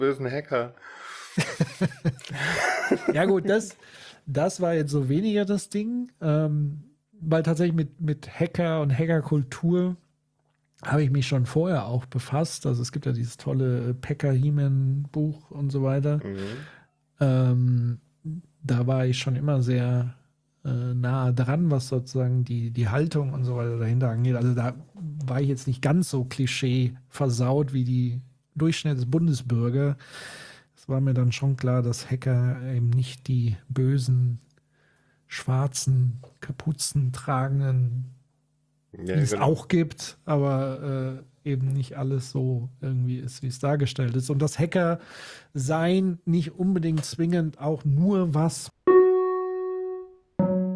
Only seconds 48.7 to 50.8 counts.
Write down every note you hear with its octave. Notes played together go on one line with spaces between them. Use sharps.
F#4
F#3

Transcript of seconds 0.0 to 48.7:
bösen Hacker. Ja, gut, das, das war jetzt so weniger das Ding, ähm, weil tatsächlich mit, mit Hacker und Hackerkultur habe ich mich schon vorher auch befasst. Also es gibt ja dieses tolle Packer Heeman Buch und so weiter. Mhm. Ähm, da war ich schon immer sehr äh, nah dran, was sozusagen die, die Haltung und so weiter dahinter angeht. Also da war ich jetzt nicht ganz so klischee versaut wie die Durchschnittsbundesbürger. War mir dann schon klar, dass Hacker eben nicht die bösen, schwarzen, Kapuzen tragenden, Ja, die es genau. auch gibt, aber äh, eben nicht alles so irgendwie ist, wie es dargestellt ist. Und das Hacker sein nicht unbedingt zwingend auch nur was